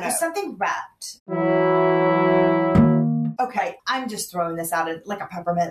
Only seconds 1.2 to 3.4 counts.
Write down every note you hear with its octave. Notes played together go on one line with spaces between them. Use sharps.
E3 F#3 E4
D#3 A#3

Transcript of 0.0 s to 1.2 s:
no? something wrapped.